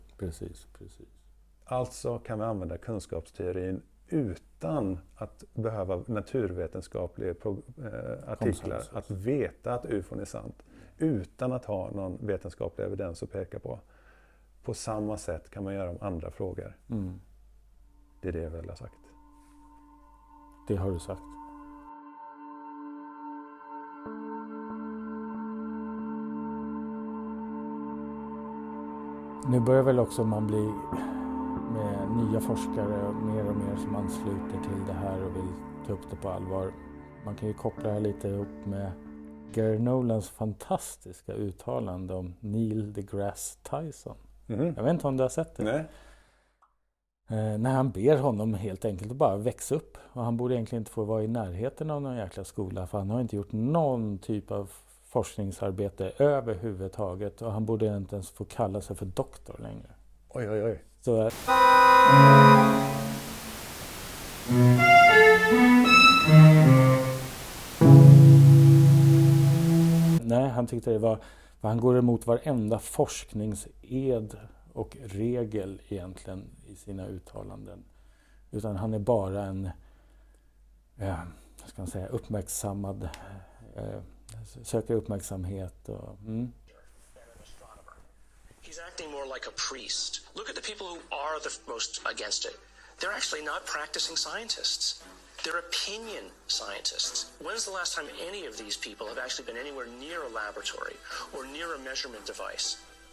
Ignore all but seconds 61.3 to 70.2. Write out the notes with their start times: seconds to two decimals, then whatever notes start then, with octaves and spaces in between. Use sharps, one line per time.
61.48 C4 B4 D#6
62.04 C#3 A3
64.47 B2
64.80 F5
65.12 A4
65.50 B3
65.87 E6
66.23 D#3
66.62 C3
67.81 A2 C#3 E3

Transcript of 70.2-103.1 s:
nej, han tyckte det var... Han går emot varenda forskningsed och regel egentligen i sina uttalanden. Utan han är bara en, eh, ska man säga, uppmärksammad, eh, söker uppmärksamhet. Och, mm. He's acting more like a priest. Look at the people who are the most against it. They're actually not practicing scientists. They're opinion scientists. When's the last time any of these people have actually been anywhere near a laboratory or near a measurement device?